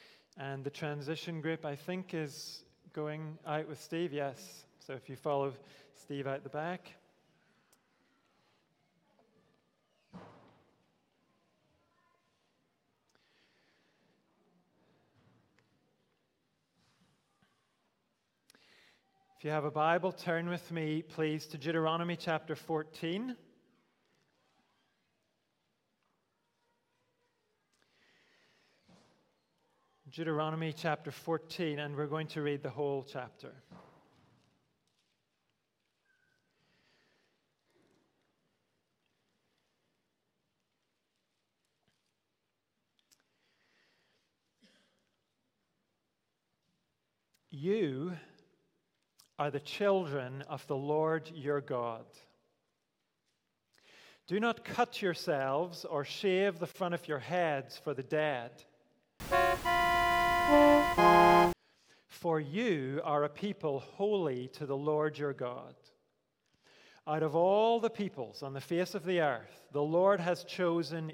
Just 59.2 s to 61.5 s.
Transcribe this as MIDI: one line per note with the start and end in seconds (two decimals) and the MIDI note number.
59.31 59.53 65
59.31 59.53 66
59.31 59.53 73
59.65 60.93 65
59.65 60.93 83
60.48 60.79 62
60.98 61.48 53
60.98 61.44 56
60.98 61.44 80
60.98 61.44 84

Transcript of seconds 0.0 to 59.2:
And the transition group, I think, is going out with Steve, yes. So if you follow Steve out the back. If you have a Bible, turn with me, please, to Deuteronomy chapter 14. Deuteronomy chapter 14, and we're going to read the whole chapter. You are the children of the Lord your God. Do not cut yourselves or shave the front of your heads for the dead